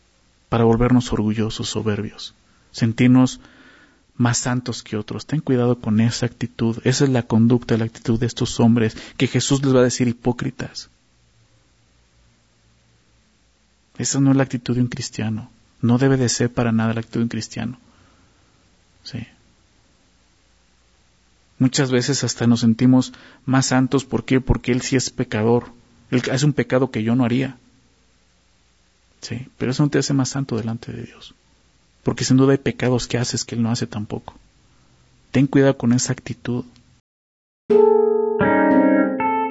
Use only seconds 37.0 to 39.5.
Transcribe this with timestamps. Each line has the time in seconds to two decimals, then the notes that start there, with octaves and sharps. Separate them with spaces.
37.70 A#3 G#4 A4
38.41 G3 C#4 D#4
38.71 C4
39.20 A4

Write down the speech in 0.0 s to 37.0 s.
para volvernos orgullosos, soberbios, sentirnos más santos que otros. Ten cuidado con esa actitud. Esa es la conducta, la actitud de estos hombres que Jesús les va a decir hipócritas. Esa no es la actitud de un cristiano. No debe de ser para nada la actitud de un cristiano. Sí. Muchas veces hasta nos sentimos más santos. ¿Por qué? Porque Él sí es pecador. Él hace un pecado que yo no haría. Sí, pero eso no te hace más santo delante de Dios. Porque sin duda hay pecados que haces que Él no hace tampoco. Ten cuidado con esa actitud.